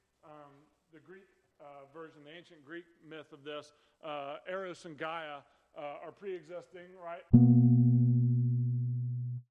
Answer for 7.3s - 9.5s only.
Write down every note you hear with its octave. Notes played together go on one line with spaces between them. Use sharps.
B2 A#3 B3